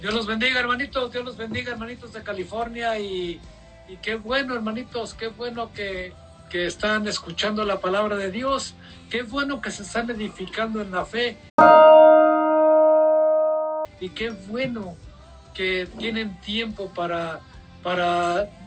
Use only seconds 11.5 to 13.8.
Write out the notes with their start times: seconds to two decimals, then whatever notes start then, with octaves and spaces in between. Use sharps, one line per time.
11.58 D#4 F5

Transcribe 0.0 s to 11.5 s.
Dios los bendiga, hermanitos. Dios los bendiga, hermanitos de California. Y, y qué bueno, hermanitos, qué bueno que, que están escuchando la palabra de Dios. Qué bueno que se están edificando en la fe.